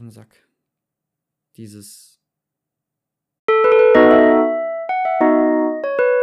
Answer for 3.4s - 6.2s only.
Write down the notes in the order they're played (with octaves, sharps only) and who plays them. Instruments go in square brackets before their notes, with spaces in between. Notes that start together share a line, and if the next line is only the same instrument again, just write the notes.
[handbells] A4
B4
A4
B4
B3 D#4 F#4 A4 D#5
E5
F#5
E5
B3 D#4 F#4 D#5
C#5
B4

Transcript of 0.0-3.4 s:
den Sack. Dieses,